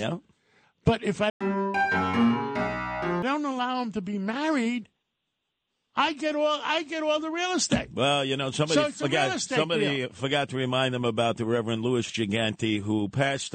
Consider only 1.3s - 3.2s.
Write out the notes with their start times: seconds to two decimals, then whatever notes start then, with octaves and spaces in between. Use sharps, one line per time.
1.41 G3
1.74 G5
1.91 F#2
2.14 A#2
2.29 C#3
2.55 B1
3.02 F3